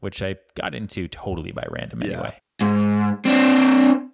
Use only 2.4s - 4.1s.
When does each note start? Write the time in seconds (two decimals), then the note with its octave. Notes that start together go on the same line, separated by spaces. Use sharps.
2.61 G#2
3.25 C4 D4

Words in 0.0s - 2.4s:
which i got into totally by random anyway.